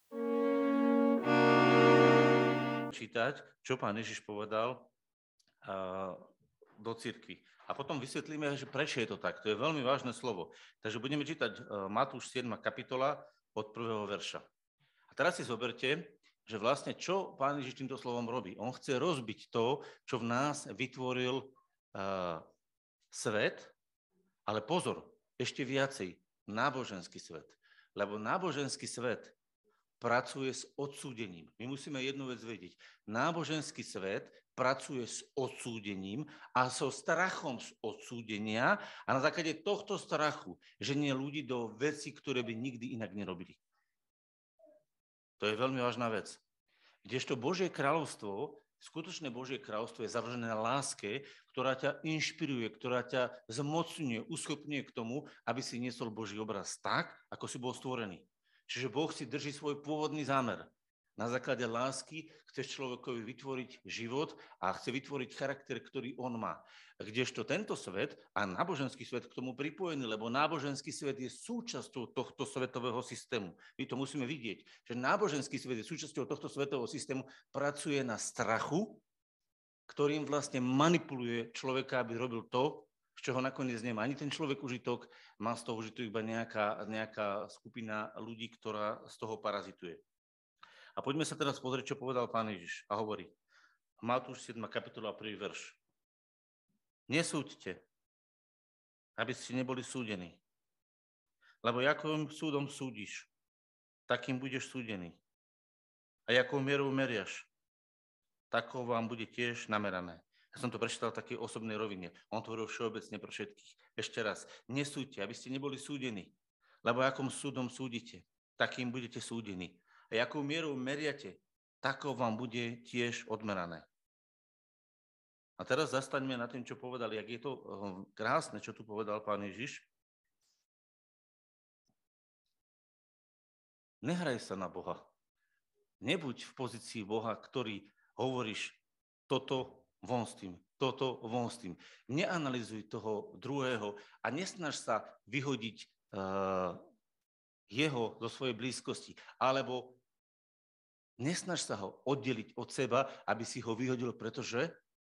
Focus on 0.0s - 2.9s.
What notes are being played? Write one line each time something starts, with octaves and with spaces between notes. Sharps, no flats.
A#3 C#4
C3 A#3 D4 D#4 F#4 A#4